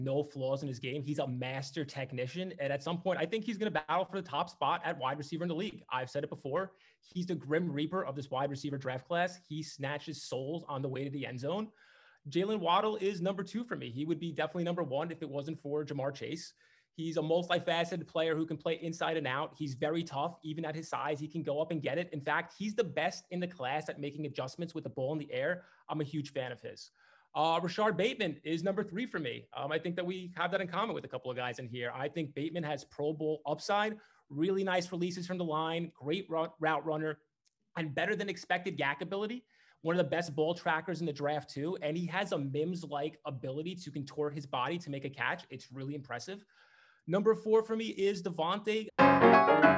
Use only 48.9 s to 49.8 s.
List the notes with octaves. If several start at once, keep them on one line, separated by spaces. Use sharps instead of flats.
C#2 F#2 C#4 C5
A#2 F#3 A#3 C#4 G4
E5 F#5 G#5 C#6
D#3 D4 G#4 A#4
F#2 C#3 E5 F#6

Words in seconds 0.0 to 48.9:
no flaws in his game. He's a master technician. And at some point, I think he's going to battle for the top spot at wide receiver in the league. I've said it before. He's the grim reaper of this wide receiver draft class. He snatches souls on the way to the end zone. Jaylen Waddle is number two for me. He would be definitely number one if it wasn't for Ja'Marr Chase. He's a multifaceted player who can play inside and out. He's very tough, even at his size. He can go up and get it. In fact, he's the best in the class at making adjustments with the ball in the air. I'm a huge fan of his. Uh, Rashod Bateman is number three for me. Um, I think that we have that in common with a couple of guys in here. I think Bateman has Pro Bowl upside, really nice releases from the line, great route runner, and better than expected YAC ability. One of the best ball trackers in the draft, too. And he has a Mims like ability to contort his body to make a catch. It's really impressive. Number four for me is DeVonta